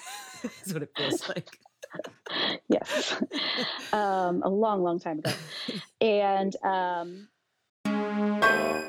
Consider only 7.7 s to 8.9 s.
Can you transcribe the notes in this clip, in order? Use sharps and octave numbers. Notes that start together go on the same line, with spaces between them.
G#3 C#4
D#2 A3 C5 E5 C#6 G6 D#7